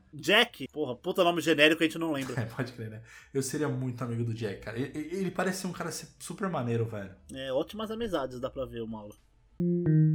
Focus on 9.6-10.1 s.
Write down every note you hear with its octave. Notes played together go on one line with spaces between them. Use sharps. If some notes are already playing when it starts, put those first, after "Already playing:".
Already playing: F3
D#3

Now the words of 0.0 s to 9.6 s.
Jack? Porra, puta nome genérico a gente não lembra. É, pode crer, né? Eu seria muito amigo do Jack, cara. Ele, ele parece um cara super maneiro, velho. É, ótimas amizades dá pra ver o Mauro.